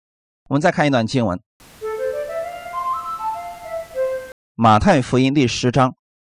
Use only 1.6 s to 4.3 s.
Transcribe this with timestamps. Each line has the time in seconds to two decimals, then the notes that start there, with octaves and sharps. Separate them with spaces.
1.82 A4
1.98 C5
2.12 D5
2.28 E5
2.43 F5
2.73 C6
2.83 C6
2.93 E6
3.04 E6
3.19 A5
3.34 F5
3.64 E5
3.95 C5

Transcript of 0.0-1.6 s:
我们再看一段经文，